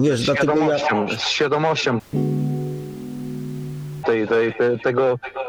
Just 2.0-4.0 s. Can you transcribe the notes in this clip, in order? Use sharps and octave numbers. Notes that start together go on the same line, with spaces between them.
D3 G#3 B3 F#4